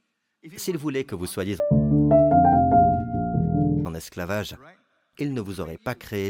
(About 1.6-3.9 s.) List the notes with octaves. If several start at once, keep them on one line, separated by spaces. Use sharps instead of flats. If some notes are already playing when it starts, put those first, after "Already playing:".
Already playing: D5
D2
D3
D3 E5
F2 F5
G5
F1 F5
A#1 F5
A#1
A#1
E1
D3